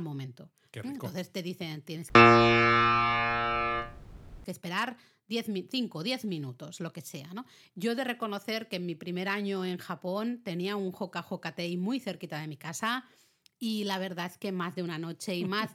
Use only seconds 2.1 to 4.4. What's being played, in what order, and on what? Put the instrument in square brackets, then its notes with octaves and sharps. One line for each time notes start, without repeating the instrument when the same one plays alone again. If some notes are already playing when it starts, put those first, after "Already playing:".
[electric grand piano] A#2 E7